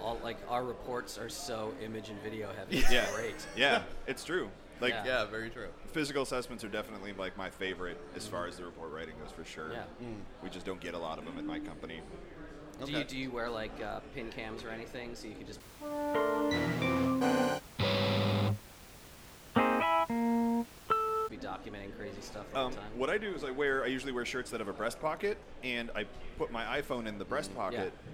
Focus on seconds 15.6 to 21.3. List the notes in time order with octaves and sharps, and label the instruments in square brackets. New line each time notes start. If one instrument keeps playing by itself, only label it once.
[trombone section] D4
[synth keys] A3 [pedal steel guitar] A#4 C6
[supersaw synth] F2 B2 E3 [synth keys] B6
[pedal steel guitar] C4 [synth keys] D6
[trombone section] F#2 D3 C5 [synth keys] B3 [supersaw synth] G5 F#6
[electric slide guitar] G#2 F#3 G3 B4 C#5
[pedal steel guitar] A#3 C4 D#4 G#4 C5
E4 D#5 E5 G#5 B5
A#3
A4 E6